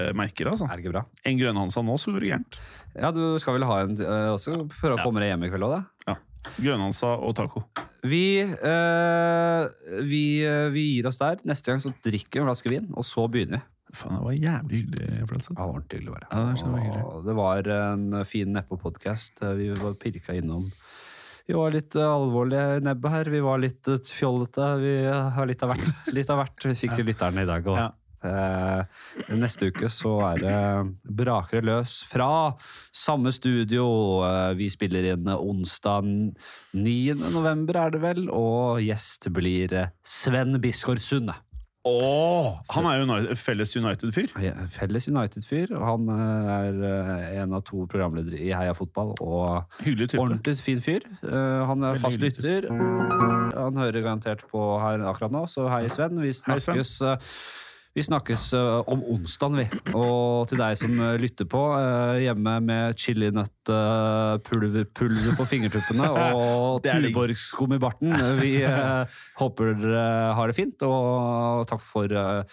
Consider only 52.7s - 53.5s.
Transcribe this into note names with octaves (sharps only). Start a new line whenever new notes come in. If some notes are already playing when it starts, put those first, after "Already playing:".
Already playing: A#2
F#3
F#3 F6
D#6
A#2 C#6
D#6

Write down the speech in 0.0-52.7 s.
merker. altså. er det ikke bra. En Grønhansa nå, så går det gærent. Ja, du skal vel ha en uh, også prøve å ja. komme deg hjem i kveld òg, da? Ja. Grønhansa og taco. Vi, uh, vi, vi gir oss der. Neste gang så drikker vi en flaske vin, og så begynner vi. Faen, det var jævlig hyggelig. Flatseth. Ja, det var ordentlig hyggelig å være Ja, det. Det var en fin Neppe-podkast. Vi var pirka innom Vi var litt eh, alvorlige i nebbet her. Vi var litt eh, fjollete. Vi har litt av hvert. Litt av hvert. Vi fikk til lytterne i dag. òg. Ja. eh, neste uke så er det Brakere løs fra samme studio. Eh, vi spiller inn onsdag 9. november, er det vel, og gjest blir eh, Sven Bisgaard Sunde. Åh, han er jo United, felles United-fyr. Ja, Felles United-fyr. Han eh, er eh, en av to programledere i Heia Fotball. og. Ordentlig fin fyr. Eh, Han er fast lytter.